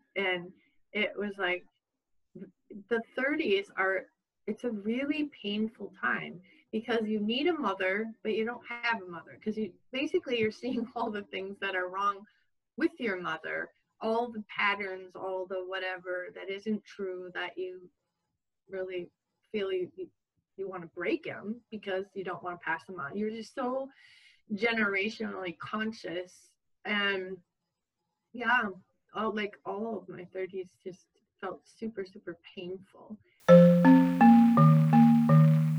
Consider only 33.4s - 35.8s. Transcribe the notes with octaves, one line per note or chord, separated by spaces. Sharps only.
F3 C5
C4
A#3
D#3
A#3
D#3